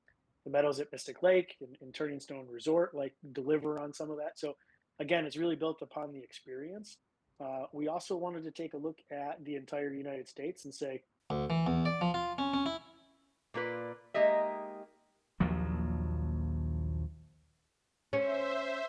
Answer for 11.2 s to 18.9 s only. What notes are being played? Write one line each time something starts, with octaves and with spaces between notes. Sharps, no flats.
D2
E3
E2
D5
F3
F4
C#4
C#4
E4
A#2 A#3 F4 B4 D5
G#3 A#3 D#4 G4 D#5 E5
A#1 D#2 F3 F#3
C#4 C5 E5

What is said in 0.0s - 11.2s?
the Meadows at Mystic Lake and, and Turning Stone Resort, like deliver on some of that. So again, it's really built upon the experience. Uh, we also wanted to take a look at the entire United States and say,